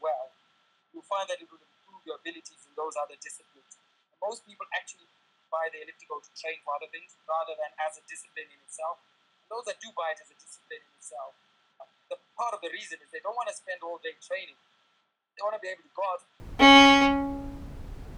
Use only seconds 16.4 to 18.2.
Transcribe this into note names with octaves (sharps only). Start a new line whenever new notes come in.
C#4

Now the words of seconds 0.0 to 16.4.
well, you'll find that it will improve your abilities in those other disciplines. And most people actually buy the elliptical to train for other things rather than as a discipline in itself. And those that do buy it as a discipline in itself, the part of the reason is they don't want to spend all day training. They want to be able to go out